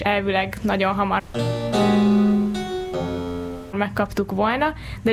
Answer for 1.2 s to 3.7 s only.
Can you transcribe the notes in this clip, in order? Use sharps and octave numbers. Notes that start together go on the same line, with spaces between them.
A#2 D4
G#2 G#3 B3 F#4 G4
F#4
F2